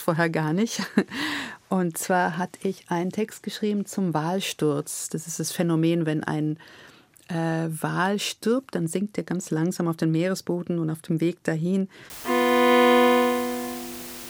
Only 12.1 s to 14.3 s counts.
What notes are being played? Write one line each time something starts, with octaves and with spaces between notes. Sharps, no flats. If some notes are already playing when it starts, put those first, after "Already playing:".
B3 F4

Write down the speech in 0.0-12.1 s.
vorher gar nicht. Und zwar hatte ich einen Text geschrieben zum Wahlsturz. Das ist das Phänomen, wenn ein äh, Wal stirbt, dann sinkt er ganz langsam auf den Meeresboden und auf dem Weg dahin